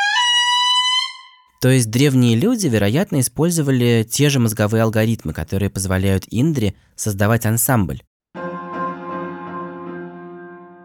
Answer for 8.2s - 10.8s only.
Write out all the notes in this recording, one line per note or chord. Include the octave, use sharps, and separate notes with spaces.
F#2 F3 C4 F4 C5
F#2 F3 C4 F4 C5
F#2 F3 C4 F4 C5
F#2 F3 C4 F4 C5
F3 C4 F4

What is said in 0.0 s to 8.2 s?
То есть древние люди, вероятно, использовали те же мозговые алгоритмы, которые позволяют Индре создавать ансамбль.